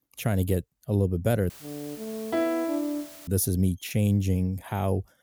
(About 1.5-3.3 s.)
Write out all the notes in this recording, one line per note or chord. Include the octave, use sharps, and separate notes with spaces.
D3
A3
B3 E4
D4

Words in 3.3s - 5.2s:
This is me changing how